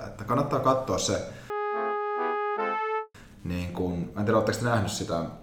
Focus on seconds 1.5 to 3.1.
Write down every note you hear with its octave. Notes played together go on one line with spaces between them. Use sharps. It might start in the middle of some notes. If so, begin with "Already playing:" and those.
Already playing: G#4
A3 C4 F4
B3 E4 G4
G#3 C4 F4 A4